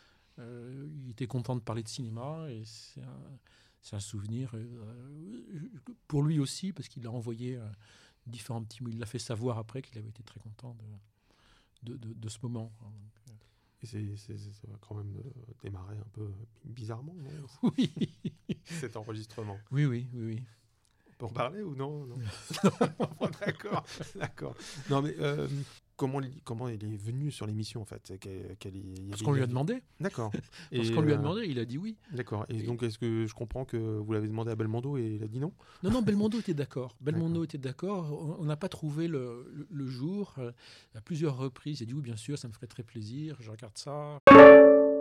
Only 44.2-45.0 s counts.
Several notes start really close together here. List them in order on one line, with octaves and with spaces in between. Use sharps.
C#5 C#4 A4 D5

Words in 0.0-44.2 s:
Euh, il était content de parler de cinéma et c'est un, souvenir euh, euh, pour lui aussi parce qu'il a envoyé euh, différents petits mots. Il l'a fait savoir après qu'il avait été très content de, de, de- de ce moment. Et c'est, c'est- c'est- ça va quand même démarrer un peu bizarrement, non, Oui, cet enregistrement. oui, oui, oui. oui. On peut en parler ou non, D'accord, d'accord. Non, mais comment, comment il est venu sur l'émission en fait Quel- quel- il Parce qu'on lui a demandé. D'accord. Parce qu'on lui a demandé, il a dit oui. D'accord. Et Et- donc, est-ce que je comprends que vous l'avez demandé à Belmondo et il a dit non Non, non, Belmondo était d'accord. Belmondo était d'accord. On- n'a pas trouvé le, le- le jour. euh, à plusieurs reprises, il a dit oui, bien sûr, ça me ferait très plaisir. Je regarde ça.